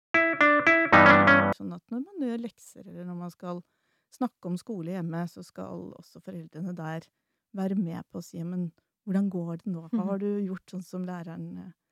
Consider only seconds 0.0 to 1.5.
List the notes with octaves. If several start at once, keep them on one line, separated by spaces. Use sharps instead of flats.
E4
D4
E4
G2 E3 G3 B3 D#4
C#4
D4
C#4